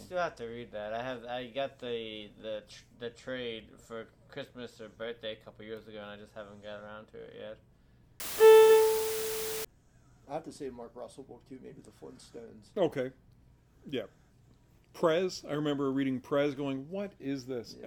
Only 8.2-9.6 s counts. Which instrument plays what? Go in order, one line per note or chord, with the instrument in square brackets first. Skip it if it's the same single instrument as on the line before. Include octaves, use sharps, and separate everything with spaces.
[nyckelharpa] A4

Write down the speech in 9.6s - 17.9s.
I have to say Mark Russell book too, maybe the Flintstones. Okay, yeah. Prez. I remember reading Prez, going, "What is this?" Yeah.